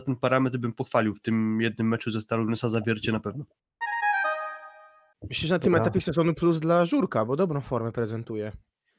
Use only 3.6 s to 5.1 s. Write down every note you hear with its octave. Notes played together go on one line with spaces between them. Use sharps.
A#5
G#5
A#5
G#5
G5
D#5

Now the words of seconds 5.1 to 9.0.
Myślę, że na tym etapie sezonu plus dla Żurka, bo dobrą formę prezentuje.